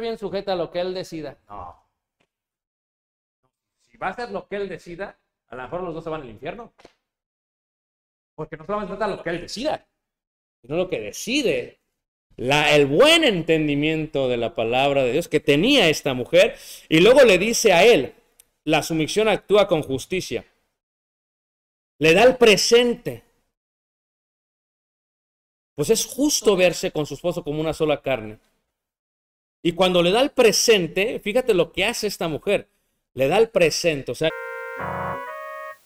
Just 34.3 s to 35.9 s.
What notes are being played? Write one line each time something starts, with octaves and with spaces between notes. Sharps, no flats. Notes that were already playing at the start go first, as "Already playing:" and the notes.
Already playing: A#4 C5
F2 C3 D#3 F#3 B4 C#5
C#5 D#5